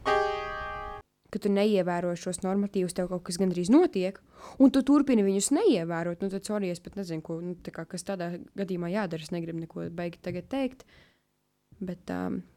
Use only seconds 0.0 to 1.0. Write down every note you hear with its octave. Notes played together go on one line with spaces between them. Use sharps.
G4 G#4 D#5 C#6